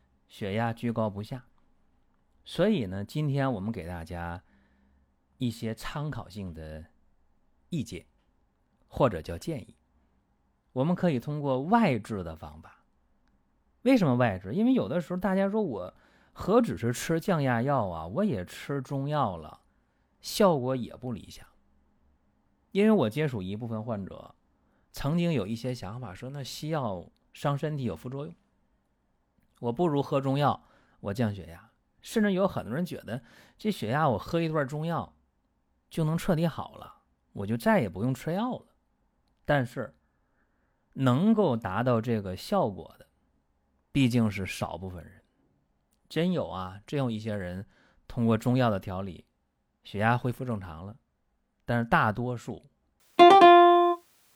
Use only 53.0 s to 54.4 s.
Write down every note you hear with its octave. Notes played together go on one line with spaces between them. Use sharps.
F4
G4
F4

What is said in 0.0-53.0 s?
血压居高不下。所以呢，今天我们给大家一些参考性的意见，或者叫建议。我们可以通过外治的方法。为什么外治？因为有的时候大家说我何止是吃降压药啊，我也吃中药了，效果也不理想。因为我接触一部分患者，曾经有一些想法说，那西药伤身体有副作用，我不如喝中药，我降血压。甚至有很多人觉得，这血压我喝一段中药就能彻底好了，我就再也不用吃药了。但是，能够达到这个效果的，毕竟是少部分人。真有啊，真有一些人通过中药的调理，血压恢复正常了。但是大多数